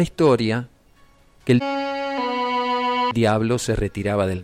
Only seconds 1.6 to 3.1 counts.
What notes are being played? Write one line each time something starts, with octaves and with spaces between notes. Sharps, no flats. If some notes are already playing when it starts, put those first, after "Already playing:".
Already playing: C#4
B3